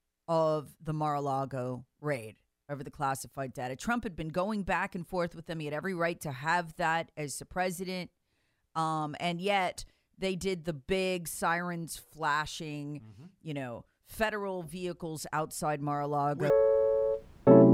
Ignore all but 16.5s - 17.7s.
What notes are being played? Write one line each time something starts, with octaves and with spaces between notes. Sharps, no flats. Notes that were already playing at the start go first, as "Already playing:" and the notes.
Already playing: A4 C#5
C3 F#3 A3 C#4 E4 A4 C#5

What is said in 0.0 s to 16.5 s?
of the Mar-a-Lago raid over the classified data. Trump had been going back and forth with them. He had every right to have that as the president, um, and yet they did the big sirens flashing. You know. Federal vehicles outside Mar-a-Lago.